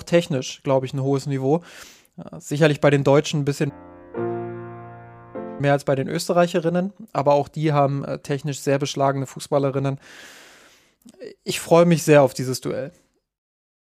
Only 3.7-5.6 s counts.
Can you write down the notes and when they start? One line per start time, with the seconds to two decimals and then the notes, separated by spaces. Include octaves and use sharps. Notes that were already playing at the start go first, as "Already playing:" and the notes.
Already playing: F2 D4
4.14 A#2 F3 A#3 F4 A#4
5.35 F3 A3 C4